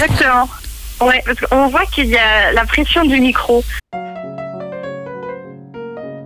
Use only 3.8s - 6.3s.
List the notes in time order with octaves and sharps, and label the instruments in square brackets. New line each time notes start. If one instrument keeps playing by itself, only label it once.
[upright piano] F#3 [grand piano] F5
[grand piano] E5
[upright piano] C#3
[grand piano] E5
[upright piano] F#3
[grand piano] D5
C5
[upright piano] C#3 [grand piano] C#5
[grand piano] B4
[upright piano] F#3
[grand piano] B4
C5
[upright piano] C#3
[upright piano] A#3 [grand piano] A#4
[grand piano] D#5
[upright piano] C#3